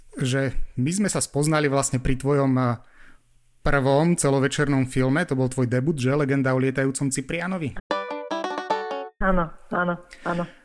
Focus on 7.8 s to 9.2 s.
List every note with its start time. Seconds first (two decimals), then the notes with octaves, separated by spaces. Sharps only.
7.91 G3 B4 D5
8.11 D4
8.31 G3 E4
8.44 F#4
8.50 D4
8.58 F#4
8.70 G3 F#4 A4
8.91 C#4